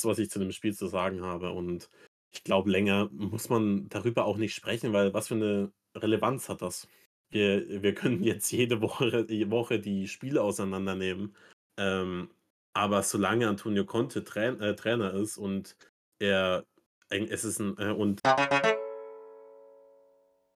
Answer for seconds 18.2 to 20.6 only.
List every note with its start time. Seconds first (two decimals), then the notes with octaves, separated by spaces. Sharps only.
18.25 C3
18.38 C#3
18.51 C#3
18.64 A3